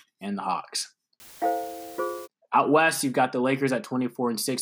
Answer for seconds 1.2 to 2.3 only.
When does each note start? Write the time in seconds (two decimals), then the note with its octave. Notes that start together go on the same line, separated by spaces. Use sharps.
1.42 E4 A4 C5 F5 G5
1.98 F4 G#4 C5